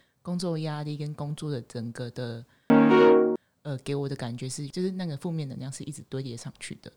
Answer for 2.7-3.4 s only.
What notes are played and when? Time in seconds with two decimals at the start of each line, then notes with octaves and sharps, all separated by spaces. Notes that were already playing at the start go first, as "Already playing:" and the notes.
Already playing: D#3 A#3 C#4
2.90 F#4 A#4